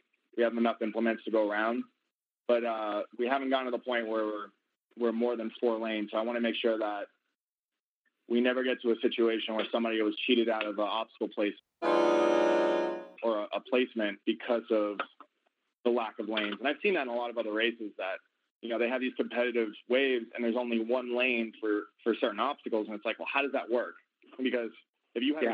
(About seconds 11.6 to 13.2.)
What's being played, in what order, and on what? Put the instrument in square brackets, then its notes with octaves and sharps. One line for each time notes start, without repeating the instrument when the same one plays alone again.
[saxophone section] F#3 G#3 B3 D4 D#4 F4